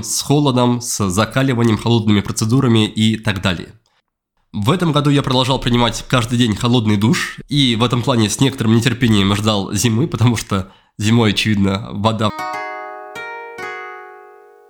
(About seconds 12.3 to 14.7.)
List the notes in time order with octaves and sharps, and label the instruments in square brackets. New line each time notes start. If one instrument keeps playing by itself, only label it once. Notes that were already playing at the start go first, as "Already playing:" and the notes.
Already playing: [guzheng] D#4
F#4
G#4
A#4
F#4 G#4